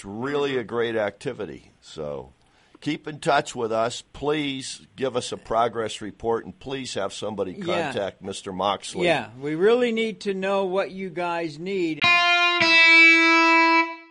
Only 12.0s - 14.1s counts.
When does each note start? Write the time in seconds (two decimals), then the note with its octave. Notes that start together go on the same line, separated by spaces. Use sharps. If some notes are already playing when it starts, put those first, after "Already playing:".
12.04 F4
12.61 E4